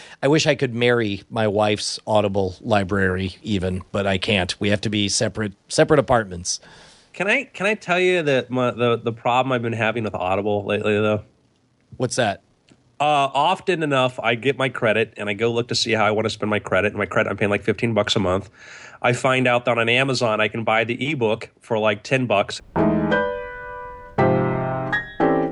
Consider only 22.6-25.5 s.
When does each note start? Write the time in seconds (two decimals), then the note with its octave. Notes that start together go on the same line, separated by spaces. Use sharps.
22.76 E2 G#3 A3 D#4
23.11 B4 D5 G6
24.18 G#2 C3 F3 G4 C5 B6
24.93 G#6 A#6
25.20 E3 C4 C#4 G4 A4 D5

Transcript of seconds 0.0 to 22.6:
I wish I could marry my wife's Audible library even, but I can't. We have to be separate separate apartments. Can I can I tell you that my, the the problem I've been having with Audible lately though? What's that? Uh, often enough, I get my credit and I go look to see how I want to spend my credit. And my credit, I'm paying like 15 bucks a month. I find out that on Amazon, I can buy the ebook for like 10 bucks